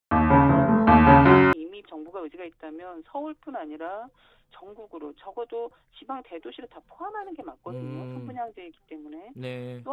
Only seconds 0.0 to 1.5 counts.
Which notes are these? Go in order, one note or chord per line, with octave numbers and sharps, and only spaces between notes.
D#2
C#3
F1
A3
D#2
C#3
F#2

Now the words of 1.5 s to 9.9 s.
이미 정부가 의지가 있다면 서울뿐 아니라 전국으로 적어도 지방 대도시를 다 포함하는 게 맞거든요. 음. 선분양제이기 때문에. 네. 또